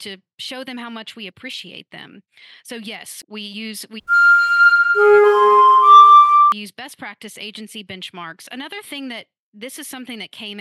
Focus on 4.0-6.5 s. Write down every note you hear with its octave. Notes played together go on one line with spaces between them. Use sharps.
F6
G#4
C6
D6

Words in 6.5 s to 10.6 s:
use best practice agency benchmarks. Another thing that this is something that came